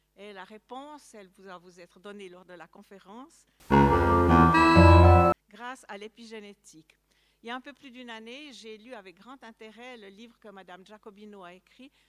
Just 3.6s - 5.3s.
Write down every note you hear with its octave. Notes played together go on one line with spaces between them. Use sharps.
C#2 A#5
F2 D6
E2 D6
E4
F2 D5
F#5 E6